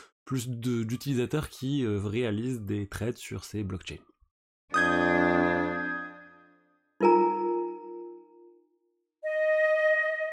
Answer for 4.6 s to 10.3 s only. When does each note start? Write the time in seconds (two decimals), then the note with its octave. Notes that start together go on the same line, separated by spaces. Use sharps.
4.74 F2 D4 D#6 G6 G#6
7.00 D#4 F4 A#4 G#5 A#5
9.23 D#5